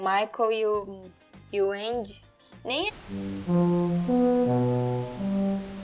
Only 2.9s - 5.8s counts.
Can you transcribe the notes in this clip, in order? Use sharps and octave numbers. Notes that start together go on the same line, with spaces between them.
G2
F3
B3
B2
G3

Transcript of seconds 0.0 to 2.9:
Michael e o, e o Andy. Nem